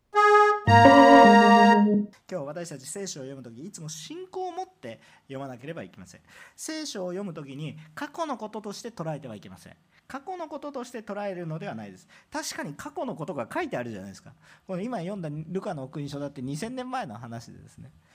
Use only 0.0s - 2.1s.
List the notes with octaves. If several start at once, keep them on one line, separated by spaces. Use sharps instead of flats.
G#4
G#2 A#3 A#5
C#4 C#5 B5
G#3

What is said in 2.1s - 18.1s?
今日私たち聖書を読む時いつも信仰を持って読まなければいけません。聖書を読む時に過去のこととして捉えてはいけません。過去のこととして捉えるのではないです。確かに過去のことが書いてあるじゃないですか。この今読んだルカの福音書だって2000年前の話でですね。